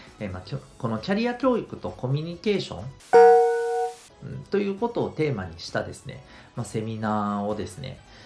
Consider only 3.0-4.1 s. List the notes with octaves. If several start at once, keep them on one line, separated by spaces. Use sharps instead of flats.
A#4 F#5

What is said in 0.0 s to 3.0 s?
えー、まあ、このキャリア教育とコミュニケーション、